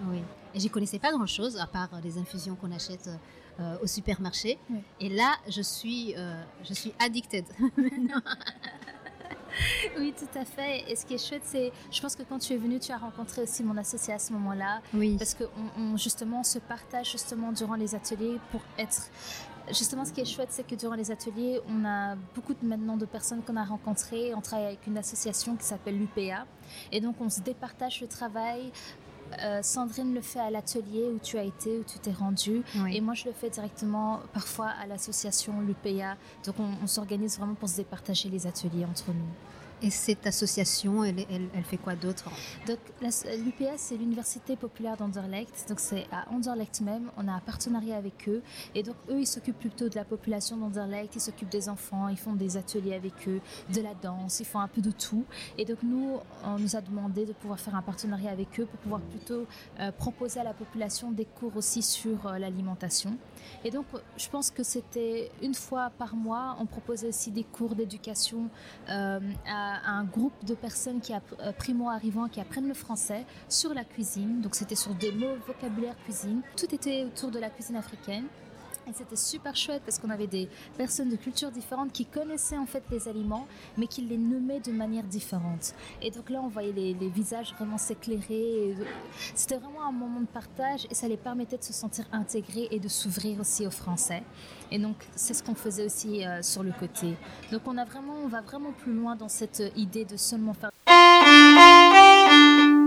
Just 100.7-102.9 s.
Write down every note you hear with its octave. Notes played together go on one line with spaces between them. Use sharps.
F4
D4
F4
G4
D4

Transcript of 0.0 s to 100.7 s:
Oui. Et j'y connaissais pas grand-chose à part les infusions qu'on achète euh, au supermarché. Et là, je suis, euh, je suis addicted. oui, tout à fait. Et ce qui est chouette, c'est, je pense que quand tu es venu, tu as rencontré aussi mon associé à ce moment-là. Oui. Parce que on, justement, se partage justement durant les ateliers pour être. Justement, ce qui est chouette, c'est que durant les ateliers, on a beaucoup de, maintenant de personnes qu'on a rencontrées. On travaille avec une association qui s'appelle l'UPA. Et donc, on se départage le travail. Euh, Sandrine le fait à l'atelier où tu as été, où tu t'es rendu. Et moi, je le fais directement parfois à l'association l'UPA. Donc, on s'organise vraiment pour se départager les ateliers entre nous. Et cette association, elle, fait quoi d'autre Donc, l'UPS, c'est l'Université populaire d'Anderlecht. Donc, c'est à Anderlecht même. On a un partenariat avec eux. Et donc, eux, ils s'occupent plutôt de la population d'Anderlecht. Ils s'occupent des enfants. Ils font des ateliers avec eux, de la danse. Ils font un peu de tout. Et donc, nous, on nous a demandé de pouvoir faire un partenariat avec eux pour pouvoir plutôt euh, proposer à la population des cours aussi sur euh, l'alimentation. Et donc, je pense que c'était une fois par mois, on proposait aussi des cours d'éducation euh, à, un groupe de personnes euh, primo-arrivants qui apprennent le français sur la cuisine. Donc, c'était sur des mots, vocabulaire cuisine. Tout était autour de la cuisine africaine. C'était super chouette parce qu'on avait des personnes de cultures différentes qui connaissaient en fait les aliments, mais qui les nommaient de manière différente. Et donc là, on voyait les, visages vraiment s'éclairer. C'était vraiment un moment de partage et ça les permettait de se sentir intégrés et de s'ouvrir aussi au français. Et donc, c'est ce qu'on faisait aussi euh, sur le côté. Donc, on, a vraiment, on va vraiment plus loin dans cette idée de seulement faire